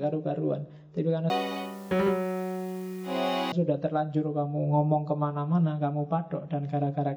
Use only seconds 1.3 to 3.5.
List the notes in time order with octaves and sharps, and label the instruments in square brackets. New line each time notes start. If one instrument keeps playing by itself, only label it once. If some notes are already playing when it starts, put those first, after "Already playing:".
Already playing: [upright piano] G3 [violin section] C#4 F#4 B4 D#5 F#5
[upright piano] F#3
G3
F#3
[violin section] C4 E4 G#4 C#5 F#5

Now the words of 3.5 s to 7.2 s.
sudah terlanjur kamu ngomong ke mana-mana, kamu patok dan gara-gara